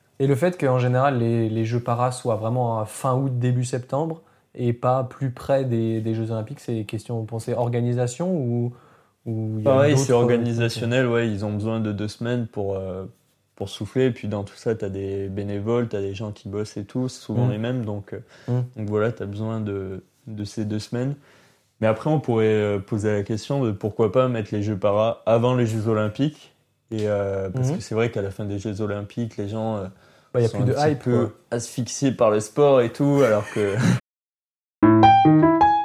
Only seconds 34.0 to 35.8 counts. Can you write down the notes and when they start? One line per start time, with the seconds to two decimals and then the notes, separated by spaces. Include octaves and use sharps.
34.83 A2
35.03 G5
35.25 D#3
35.42 E4
35.61 G#5